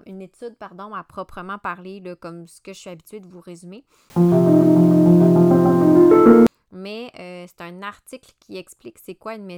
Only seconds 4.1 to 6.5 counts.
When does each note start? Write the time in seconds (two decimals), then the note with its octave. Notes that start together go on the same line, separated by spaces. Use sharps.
4.16 F3
4.32 C3
4.46 D#4
4.61 D#4
4.76 F3
4.91 D#4
5.06 F3
5.20 C3
5.36 F3
5.51 C4
5.65 C4
5.81 D#4
5.95 F4
6.11 A4
6.26 A#3